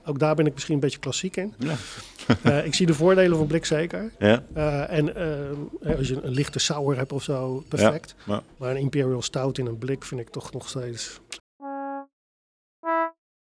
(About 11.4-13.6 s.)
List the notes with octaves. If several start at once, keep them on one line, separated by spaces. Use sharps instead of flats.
C#4
E4